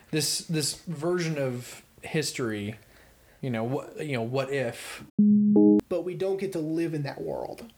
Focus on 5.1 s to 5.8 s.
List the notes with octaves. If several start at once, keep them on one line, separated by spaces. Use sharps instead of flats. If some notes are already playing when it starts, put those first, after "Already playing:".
G#3
D#4 G#4